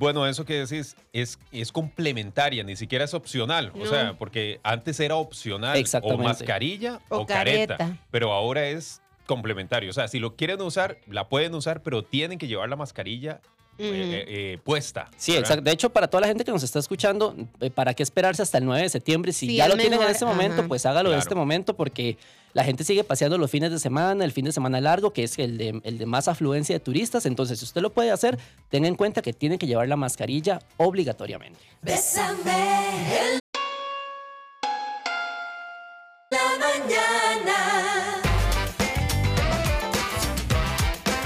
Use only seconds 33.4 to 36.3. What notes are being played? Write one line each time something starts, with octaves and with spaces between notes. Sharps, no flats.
C#5
G#5
F5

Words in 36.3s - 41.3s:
la mañana.